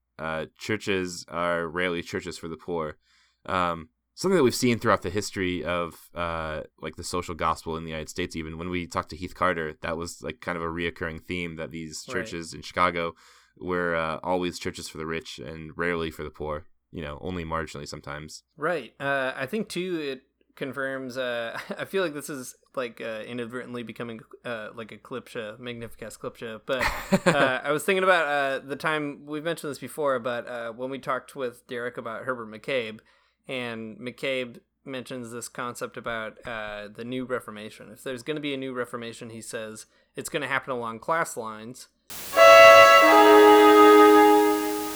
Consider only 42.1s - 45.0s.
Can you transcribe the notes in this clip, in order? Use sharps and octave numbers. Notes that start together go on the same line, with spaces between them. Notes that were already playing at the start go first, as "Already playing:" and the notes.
C#5 E5
D#4 G#4